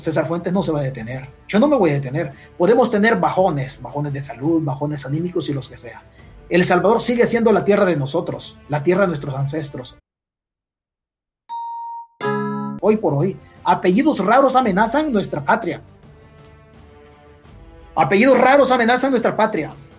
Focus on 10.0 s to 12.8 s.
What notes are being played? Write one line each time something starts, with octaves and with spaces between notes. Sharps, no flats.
A#5
C#3 G#3 G#4 F5 B5 E6